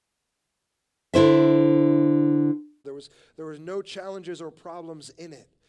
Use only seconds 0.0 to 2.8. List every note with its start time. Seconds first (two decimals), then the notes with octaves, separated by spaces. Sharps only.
1.14 D3 E4 C5 E5